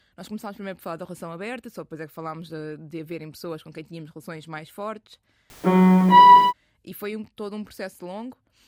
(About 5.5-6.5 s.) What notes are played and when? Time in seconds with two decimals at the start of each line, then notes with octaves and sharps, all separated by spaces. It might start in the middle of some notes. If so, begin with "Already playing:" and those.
5.64 F#3
6.12 B5